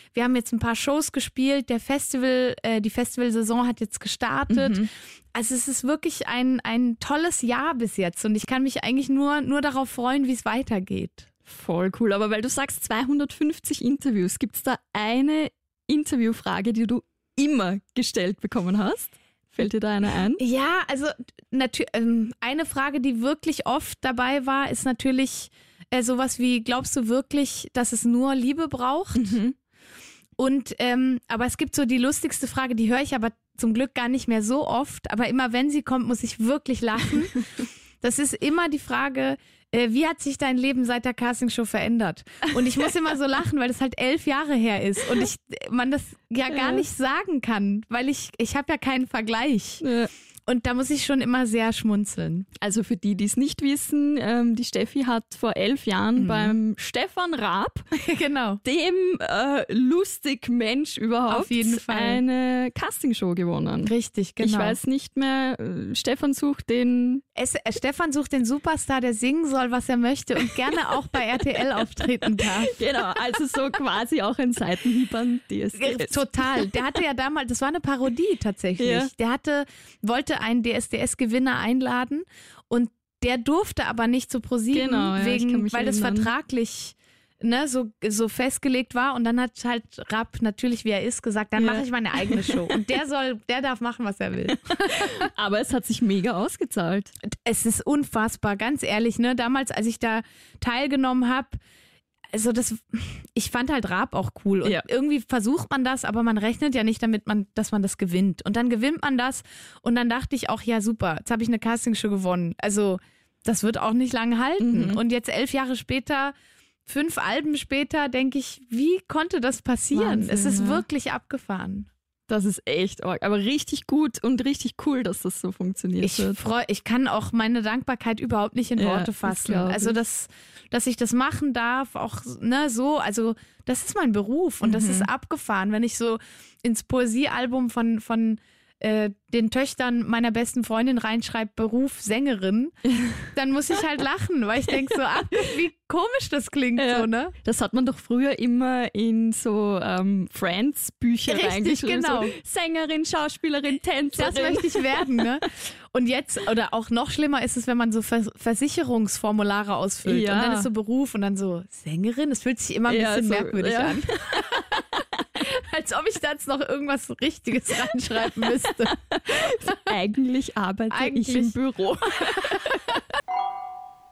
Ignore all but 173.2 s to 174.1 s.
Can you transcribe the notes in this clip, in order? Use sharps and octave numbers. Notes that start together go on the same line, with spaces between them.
F#5 G5 B5 C6 D6